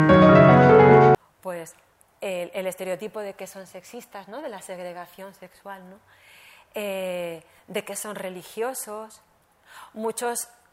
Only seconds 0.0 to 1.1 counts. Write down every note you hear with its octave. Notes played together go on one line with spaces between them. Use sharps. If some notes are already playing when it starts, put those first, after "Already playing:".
Already playing: D#3
F#2 C#5
D#5
C#3
E5
B3 F#5
B4
C#3 A4
G#4
A3 F#4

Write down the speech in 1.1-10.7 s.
pues el, estereotipo de que son sexistas, ¿no? de la segregación sexual, ¿no? Eh, de que son religiosos. Muchos